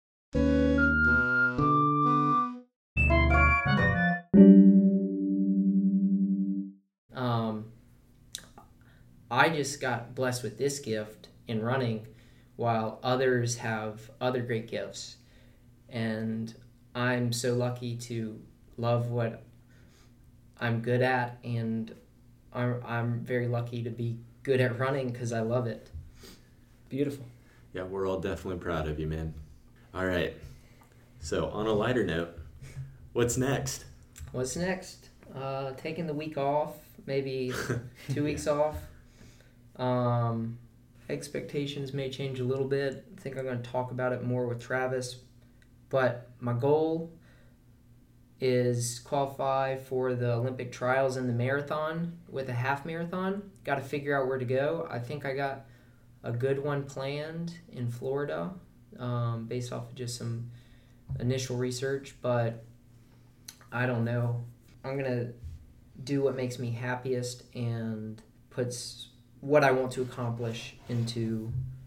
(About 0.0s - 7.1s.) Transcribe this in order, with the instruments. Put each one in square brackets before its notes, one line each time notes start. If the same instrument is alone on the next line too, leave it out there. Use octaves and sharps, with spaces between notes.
[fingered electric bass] D#2 [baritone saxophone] C#4 [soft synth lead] B4
[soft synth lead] F6
[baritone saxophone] B2
[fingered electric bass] D3 [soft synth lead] D6
[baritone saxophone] B3
[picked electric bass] D2 B2 [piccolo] E7
[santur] E4 [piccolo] C6
[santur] C#5 F5 [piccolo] D7
[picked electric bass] C#3 G3 G#3 [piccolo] F#5
[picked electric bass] F#2 B2 F3 [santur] B4 D5 [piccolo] A#6
[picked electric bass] F3 [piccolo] A6
[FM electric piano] F#3 G3 D4